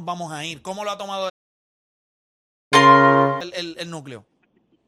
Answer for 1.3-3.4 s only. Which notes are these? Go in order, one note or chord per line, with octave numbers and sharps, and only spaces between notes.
C#3 F4 A#4 C6